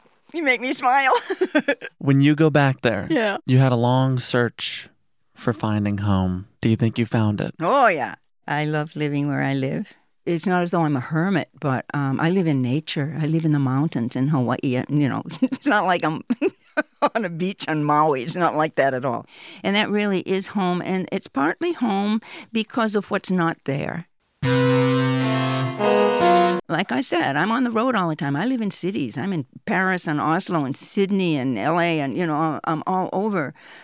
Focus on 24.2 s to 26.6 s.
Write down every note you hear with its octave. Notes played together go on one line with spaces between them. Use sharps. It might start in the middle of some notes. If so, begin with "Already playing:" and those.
C3 B4
A3 F4
G#3 A#3 B3
F#3 F4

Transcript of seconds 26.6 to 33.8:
Like I said, I'm on the road all the time. I live in cities. I'm in Paris and Oslo and Sydney and LA and, you know, I'm all over.